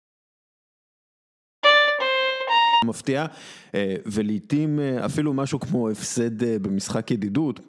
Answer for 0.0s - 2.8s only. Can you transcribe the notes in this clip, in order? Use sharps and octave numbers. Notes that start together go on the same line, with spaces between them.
D5
C5
A#5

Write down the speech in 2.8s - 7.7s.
מפתיעה, אה, ולעיתים אה, אפילו משהו כמו הפסד אה, במשחק ידידות,